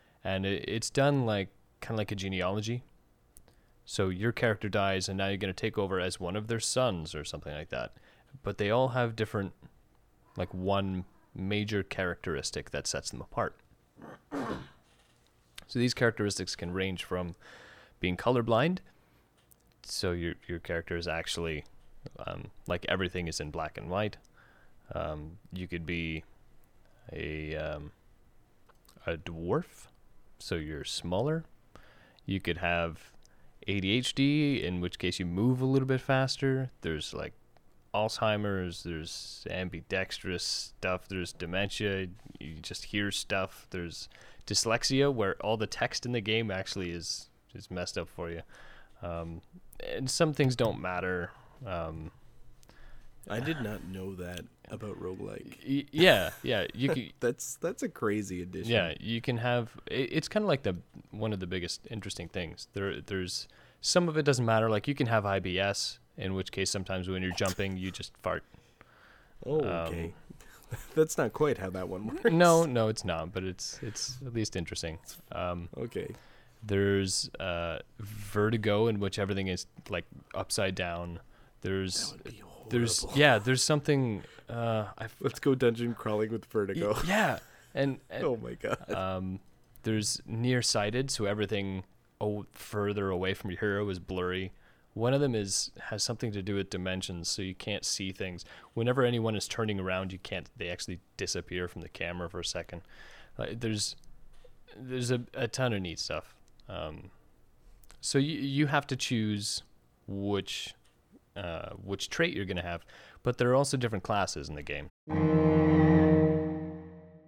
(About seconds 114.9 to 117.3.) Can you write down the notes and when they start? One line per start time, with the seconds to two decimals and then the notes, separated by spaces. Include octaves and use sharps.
115.09 F2 D#3 E3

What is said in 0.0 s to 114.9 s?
And it's done like kind of like a genealogy. So your character dies, and now you're going to take over as one of their sons or something like that. But they all have different, like one major characteristic that sets them apart. So these characteristics can range from being colorblind. So your your character is actually um, like everything is in black and white. Um, you could be a um, a dwarf, so you're smaller. You could have ADHD, in which case you move a little bit faster. There's like Alzheimer's, there's ambidextrous stuff, there's dementia, you just hear stuff. There's dyslexia, where all the text in the game actually is is messed up for you. Um, and some things don't matter. Um, I did not know that about roguelike. y- yeah, yeah, you can. That's that's a crazy addition. Yeah, you can have. It, it's kind of like the one of the biggest interesting things. There, there's some of it doesn't matter. Like you can have IBS, in which case sometimes when you're jumping, you just fart. Oh, okay. that's not quite how that one works. No, no, it's not. But it's it's at least interesting. Um, Okay. there's uh, vertigo, in which everything is like upside down. That There's would be horrible. There's yeah there's something uh, I Let's go dungeon crawling with vertigo. yeah and, and oh my god. Um, there's nearsighted, so everything oh, further away from your hero is blurry. One of them is has something to do with dimensions, so you can't see things. Whenever anyone is turning around, you can't. They actually disappear from the camera for a second. Uh, there's there's a, a ton of neat stuff. Um, so you you have to choose which uh, which trait you're going to have, but there are also different classes in the game.